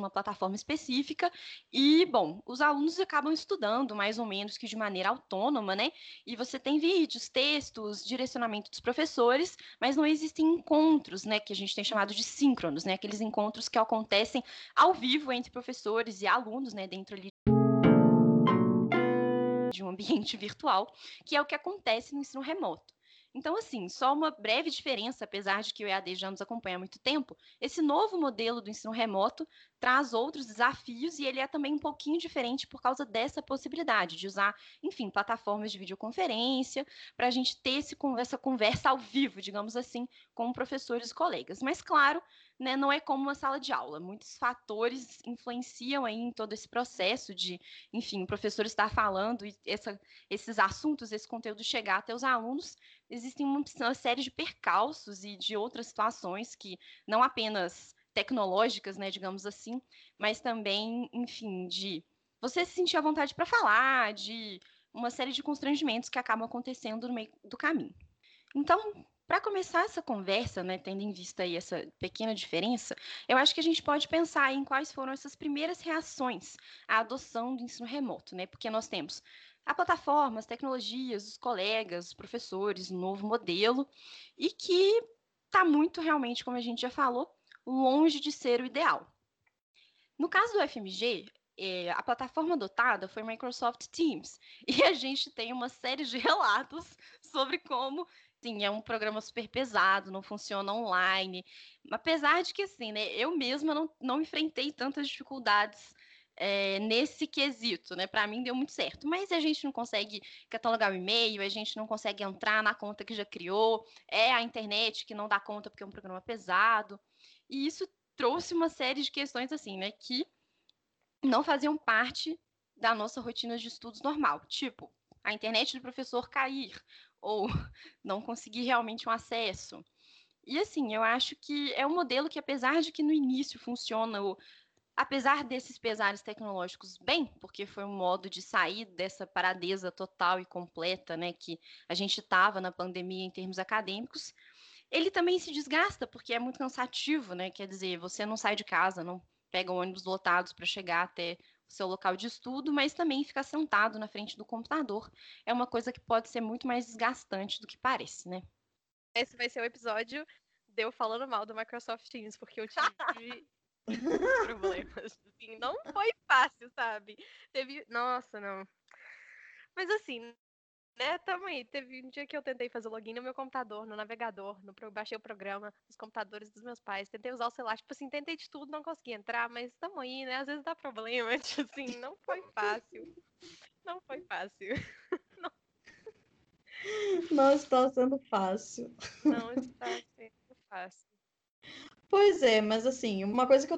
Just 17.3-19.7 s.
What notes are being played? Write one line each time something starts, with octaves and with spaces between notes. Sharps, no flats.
C3 A3 G#4
D#2 A#2 F3 D4 A4
A#2 F#3 C6
B3 F4 F5